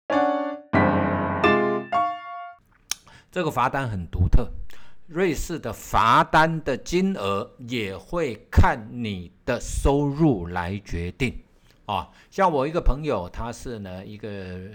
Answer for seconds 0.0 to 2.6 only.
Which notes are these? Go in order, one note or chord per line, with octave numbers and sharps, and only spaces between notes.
C#4 D4 D5 F#5
F#1 E2 G2 C4 B6
C3 G#3 F4 D6 A6 E7
F5 C#6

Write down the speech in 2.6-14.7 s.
这个罚单很独特。瑞士的罚单的金额也会看你的收入来决定啊。像我一个朋友，他是呢一个